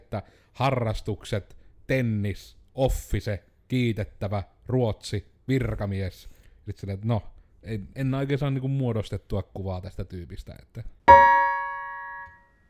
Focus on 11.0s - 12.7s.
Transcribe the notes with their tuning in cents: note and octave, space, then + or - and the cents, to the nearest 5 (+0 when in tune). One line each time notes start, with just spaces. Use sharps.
C#5 +0 A#5 +25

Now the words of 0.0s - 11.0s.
että harrastukset, tennis, office, kiitettävä, ruotsi, virkamies. Sitten silleen, että no, en, en oikein saa niin kuin muodostettua kuvaa tästä tyypistä. Että